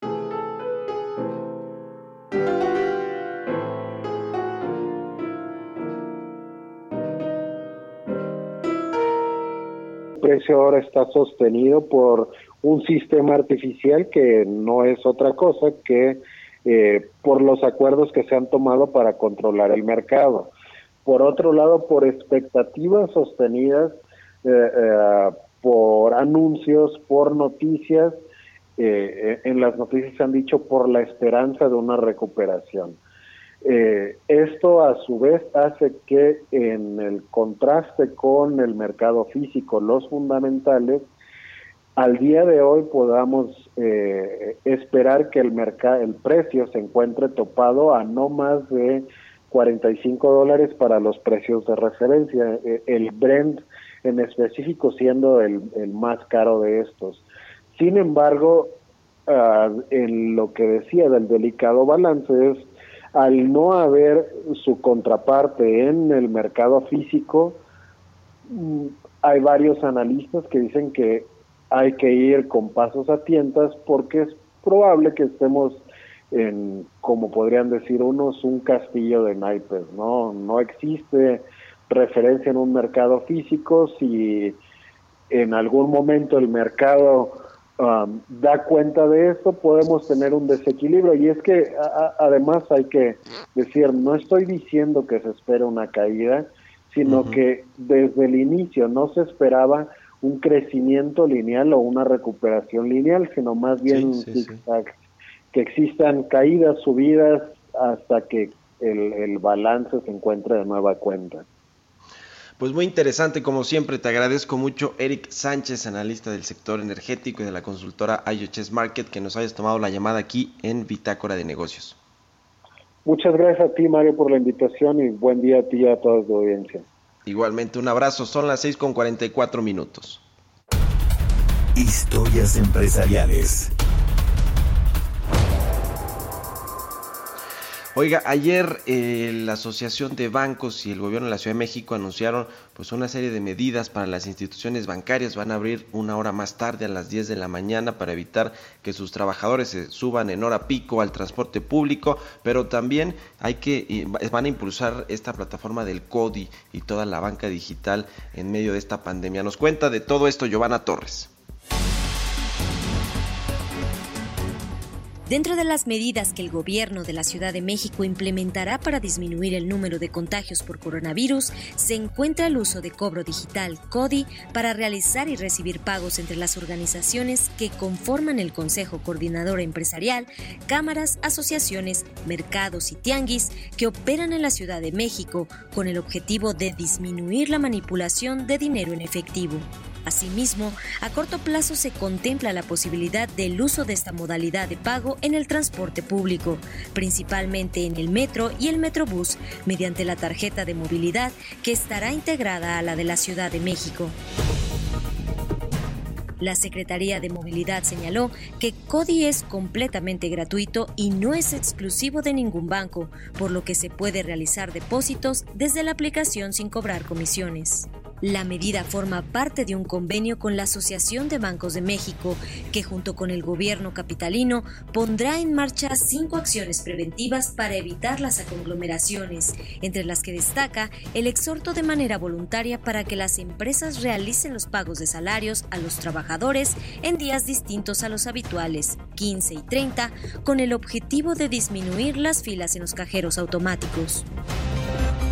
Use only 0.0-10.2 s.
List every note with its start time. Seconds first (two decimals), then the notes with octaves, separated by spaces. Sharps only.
0.02 C3 E3 A3 G#4
0.31 A4
0.59 B4
0.88 G#4
1.17 C3 E3 A3 C4
2.31 D3 G3 B3 G4
2.47 F4
2.61 F#4
2.75 G4
3.47 A2 E3 A3 C4
4.04 G#4
4.34 F#4
4.61 D3 F3 A#3 F4
5.19 E4
5.76 D3 F3 A#3 E4
6.91 C3 D#3 G3 B3 D#4
7.20 D#4
8.06 D#3 G3 C4
8.64 E4
8.93 A#4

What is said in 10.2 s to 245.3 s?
precio ahora está sostenido por un sistema artificial que no es otra cosa que eh, por los acuerdos que se han tomado para controlar el mercado. Por otro lado, por expectativas sostenidas, eh, eh, por anuncios, por noticias, en las noticias se han dicho por la esperanza de una recuperación. Eh, esto a su vez hace que en el contraste con el mercado físico, los fundamentales, al día de hoy podamos eh, esperar que el el precio se encuentre topado a no más de 45 dólares para los precios de referencia, eh, el Brent en específico siendo el, el más caro de estos. Sin embargo, ah, en lo que decía del delicado balance es al no haber su contraparte en el mercado físico, mm, hay varios analistas que dicen que hay que ir con pasos a tientas porque es probable que estemos en, como podrían decir unos, un castillo de naipes, ¿no? No existe referencia en un mercado físico, si en algún momento el mercado Um, da cuenta de esto, podemos tener un desequilibrio. Y es que además hay que decir, no estoy diciendo que se espera una caída, sino que desde el inicio no se esperaba un crecimiento lineal o una recuperación lineal, sino más bien que existan caídas, subidas, hasta que el, el balance se encuentre de nueva cuenta. Pues muy interesante, como siempre, te agradezco mucho, Eric Sánchez, analista del sector energético y de la consultora IOCHES Market, que nos hayas tomado la llamada aquí en Bitácora de Negocios. Muchas gracias a ti, Mario, por la invitación y buen día a ti y a toda tu audiencia. Igualmente, un abrazo. Son las 6 con 44 minutos. Historias empresariales. Oiga, ayer eh, la Asociación de Bancos y el Gobierno de la Ciudad de México anunciaron pues una serie de medidas para las instituciones bancarias. Van a abrir una hora más tarde a las 10 de la mañana para evitar que sus trabajadores se suban en hora pico al transporte público, pero también hay que van a impulsar esta plataforma del CODI y toda la banca digital en medio de esta pandemia. Nos cuenta de todo esto Giovanna Torres. Dentro de las medidas que el gobierno de la Ciudad de México implementará para disminuir el número de contagios por coronavirus, se encuentra el uso de cobro digital CODI para realizar y recibir pagos entre las organizaciones que conforman el Consejo Coordinador Empresarial, cámaras, asociaciones, mercados y tianguis que operan en la Ciudad de México con el objetivo de disminuir la manipulación de dinero en efectivo. Asimismo, a corto plazo se contempla la posibilidad del uso de esta modalidad de pago en el transporte público, principalmente en el metro y el metrobús, mediante la tarjeta de movilidad que estará integrada a la de la Ciudad de México. La Secretaría de Movilidad señaló que CODI es completamente gratuito y no es exclusivo de ningún banco, por lo que se puede realizar depósitos desde la aplicación sin cobrar comisiones. La medida forma parte de un convenio con la Asociación de Bancos de México, que junto con el gobierno capitalino pondrá en marcha cinco acciones preventivas para evitar las conglomeraciones, entre las que destaca el exhorto de manera voluntaria para que las empresas realicen los pagos de salarios a los trabajadores en días distintos a los habituales, 15 y 30, con el objetivo de disminuir las filas en los cajeros automáticos.